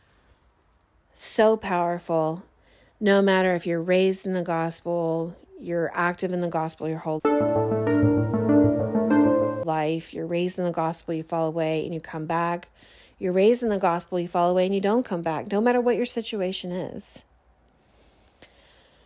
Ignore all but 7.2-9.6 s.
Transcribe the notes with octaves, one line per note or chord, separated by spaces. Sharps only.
D4 A4
A2
A2
A3
D4 A#4
A2
A2
A3
D4
A2
A2
A3
D4 C5
A2
A2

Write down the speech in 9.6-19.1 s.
life, you're raised in the gospel, you fall away and you come back, you're raised in the gospel, you fall away, and you don't come back, no matter what your situation is.